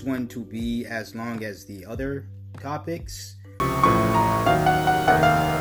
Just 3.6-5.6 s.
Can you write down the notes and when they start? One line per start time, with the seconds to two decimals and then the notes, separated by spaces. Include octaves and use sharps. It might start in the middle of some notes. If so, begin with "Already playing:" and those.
Already playing: C#2 C3 F3 C#6
3.83 A1 A2 F3 C#6
4.14 A#5
4.46 D#2 D#3 F#3 F5
4.66 F#5
4.87 F#5
5.07 F1 D#2 D#3 F#5
5.23 F5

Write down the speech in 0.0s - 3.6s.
one to be as long as the other topics,